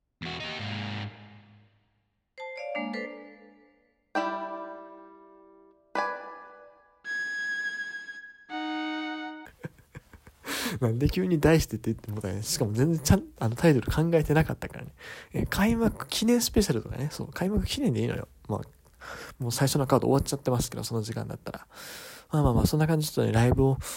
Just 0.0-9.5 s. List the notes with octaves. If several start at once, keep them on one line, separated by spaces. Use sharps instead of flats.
E2 F#4
D#4 G4
G#2 A#3
C5 A5
C#5 D5 F5
G#3 A#3 D4
A4 B4 C5
G3 E4 D5 G5
B4 D5 G#5
G#6
D#4 F#5